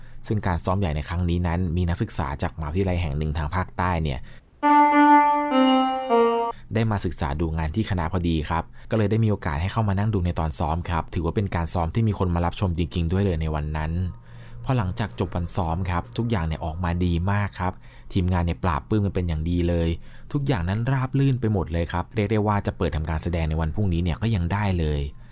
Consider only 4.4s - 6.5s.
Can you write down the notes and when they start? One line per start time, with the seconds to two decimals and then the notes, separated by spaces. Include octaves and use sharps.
4.63 D4
4.92 D4
5.52 C4
6.10 A#3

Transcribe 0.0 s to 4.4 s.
ซึ่งการซ้อมใหญ่ในครั้งนี้นั้น มีนักศึกษาจากมหาวิทยาลัยแห่งหนึ่งทางภาคใต้เนี่ย